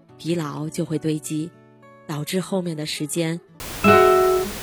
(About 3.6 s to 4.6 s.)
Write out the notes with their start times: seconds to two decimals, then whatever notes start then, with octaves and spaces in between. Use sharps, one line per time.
3.84 G#3 F#4 E5